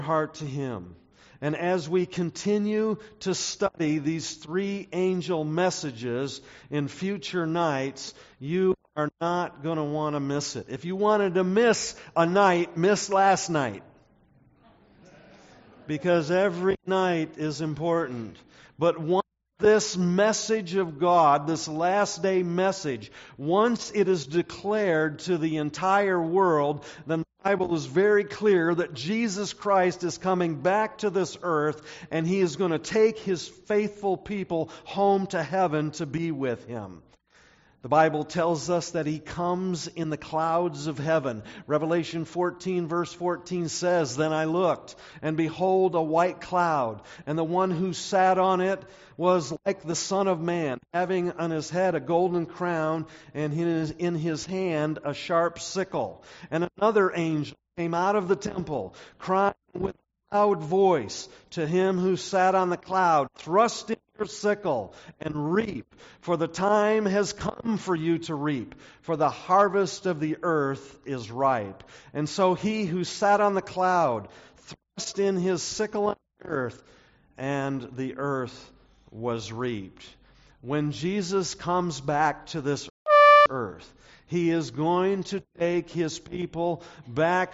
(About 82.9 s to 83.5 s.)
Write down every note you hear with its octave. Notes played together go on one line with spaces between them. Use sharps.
D5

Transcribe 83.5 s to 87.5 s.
earth, he is going to take his people back